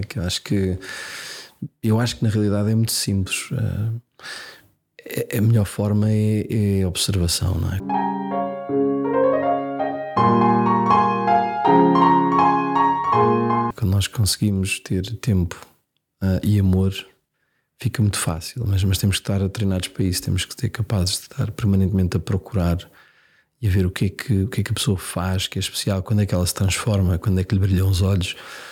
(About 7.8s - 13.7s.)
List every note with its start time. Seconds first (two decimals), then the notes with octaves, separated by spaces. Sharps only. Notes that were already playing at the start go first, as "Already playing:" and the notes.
Already playing: C#3 G3
7.89 G#5
7.94 G5 A#5
8.31 C#5 F5
8.69 C#3 G#3
9.04 A#4
9.13 C5
9.23 C#5
9.33 D#5
9.42 C#5 F5
9.79 D#5 G5
10.16 A#2 G3 G#5 C6
10.41 G#5 C6
10.66 A#5 C#6
10.86 C#6
10.90 G#5 C6
11.27 F5 G#5
11.64 C#3 F3 G#3 G5 A#5
11.95 C6
12.01 A#5 C#6
12.32 C#6
12.38 G#5 C6
12.75 A#5 C#6
13.04 C#6
13.12 A#2 G#3 G#5 C6
13.50 G#5 C6